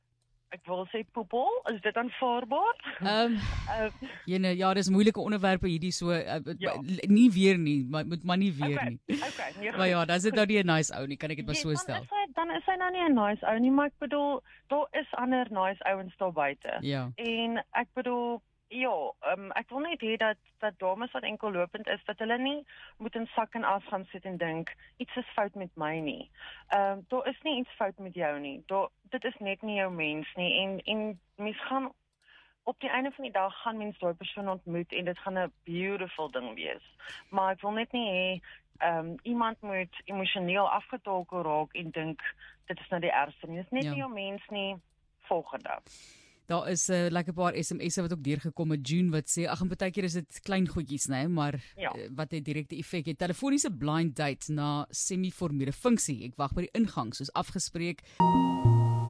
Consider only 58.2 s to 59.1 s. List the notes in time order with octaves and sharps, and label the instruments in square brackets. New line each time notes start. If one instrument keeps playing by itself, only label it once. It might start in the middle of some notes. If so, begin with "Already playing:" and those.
Already playing: [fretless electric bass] F3 [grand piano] A#5
[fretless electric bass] C4
A#2